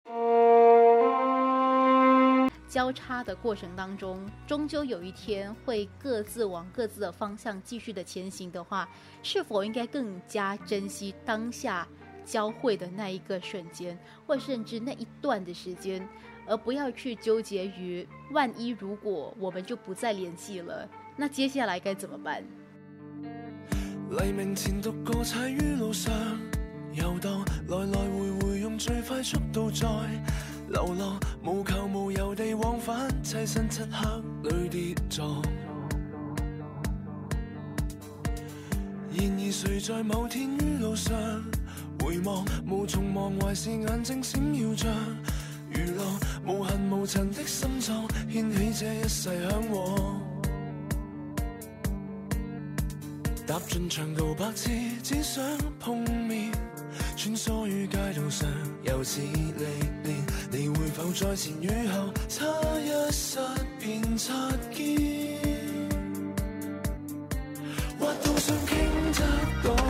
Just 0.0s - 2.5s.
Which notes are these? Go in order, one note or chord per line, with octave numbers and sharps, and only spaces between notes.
A#3
C4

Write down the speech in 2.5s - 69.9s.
交叉的过程当中，终究有一天会各自往各自的方向继续的前行的话，是否应该更加珍惜当下交汇的那一个瞬间，或甚至那一段的时间，而不要去纠结于万一如果我们就不再联系了，那接下来该怎么办？黎明前独个踩于路上游荡，来来回回用最快速度在流浪，无求无由地往返，栖身漆黑里跌撞。然而谁在某天于路上回望，无从忘怀是眼睛闪耀着如浪，无痕无尘的心脏掀起这一世向往。踏进长途百次，只想碰面。穿梭于街道上，又似历练。你会否在前与后，差一刹便擦肩？滑到想倾侧倒